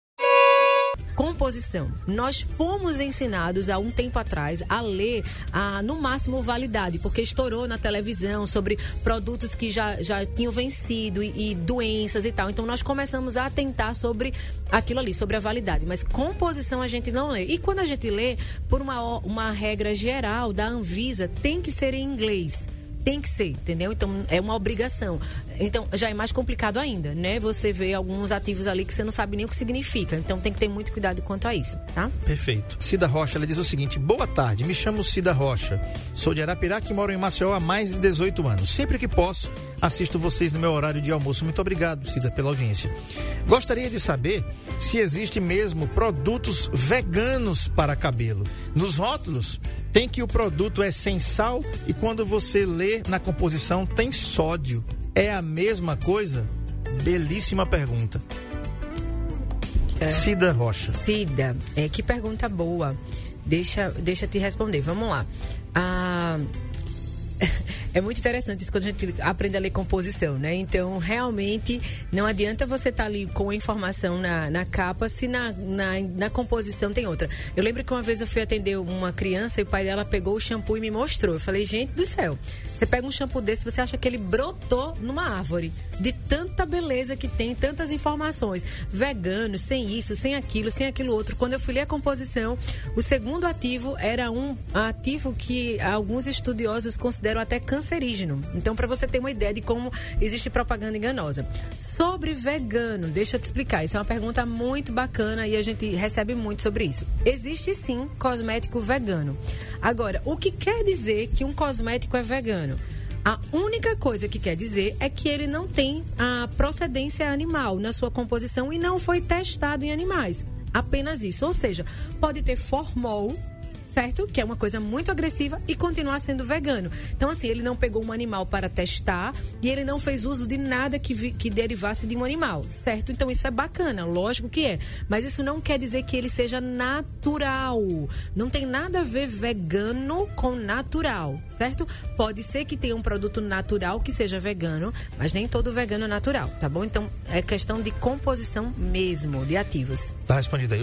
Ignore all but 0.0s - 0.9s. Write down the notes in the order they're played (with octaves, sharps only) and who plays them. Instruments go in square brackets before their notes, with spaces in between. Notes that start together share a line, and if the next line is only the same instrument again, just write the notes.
[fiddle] B4 C#5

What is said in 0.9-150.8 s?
composição. Nós fomos ensinados há um tempo atrás a ler a, no máximo validade, porque estourou na televisão sobre produtos que já, já tinham vencido e, e doenças e tal. Então nós começamos a atentar sobre aquilo ali, sobre a validade. Mas composição a gente não lê. E quando a gente lê, por uma, uma regra geral da Anvisa, tem que ser em inglês. Tem que ser, entendeu? Então é uma obrigação. Então já é mais complicado ainda, né? Você vê alguns ativos ali que você não sabe nem o que significa. Então tem que ter muito cuidado quanto a isso, tá? Perfeito. Cida Rocha, ela diz o seguinte: Boa tarde, me chamo Cida Rocha. Sou de Arapiraca e moro em Maceió há mais de 18 anos. Sempre que posso, assisto vocês no meu horário de almoço. Muito obrigado, Cida, pela audiência. Gostaria de saber se existe mesmo produtos veganos para cabelo. Nos rótulos tem que o produto é sem sal e quando você lê na composição tem sódio. É a mesma coisa? Belíssima pergunta. É. Cida Rocha. Cida, é, que pergunta boa. Deixa, deixa te responder. Vamos lá. Ah, é muito interessante isso quando a gente aprende a ler composição, né? Então, realmente, não adianta você estar tá ali com a informação na, na capa se na, na, na, composição tem outra. Eu lembro que uma vez eu fui atender uma criança e o pai dela pegou o shampoo e me mostrou. Eu falei, gente do céu, você pega um shampoo desse, você acha que ele brotou numa árvore. De tanta beleza que tem, tantas informações. Vegano, sem isso, sem aquilo, sem aquilo outro. Quando eu fui ler a composição, o segundo ativo era um ativo que alguns estudiosos consideram até cancerígeno. Então, para você ter uma ideia de como existe propaganda enganosa. Sobre vegano, deixa eu te explicar. Isso é uma pergunta muito bacana e a gente recebe muito sobre isso. Existe sim cosmético vegano. Agora, o que quer dizer que um cosmético é vegano? A única coisa que quer dizer é que ele não tem a procedência animal na sua composição e não foi testado em animais. Apenas isso. Ou seja, pode ter formol, certo? Que é uma coisa muito agressiva e continuar sendo vegano. Então, assim, ele não pegou um animal para testar e ele não fez uso de nada que, vi, que derivasse de um animal, certo? Então, isso é bacana, lógico que é. Mas isso não quer dizer que ele seja natural. Não tem nada a ver vegano com natural, certo? Pode ser que tenha um produto natural que seja vegano, mas nem todo vegano é natural, tá bom? Então, é questão de composição mesmo, de ativos. Tá respondido aí.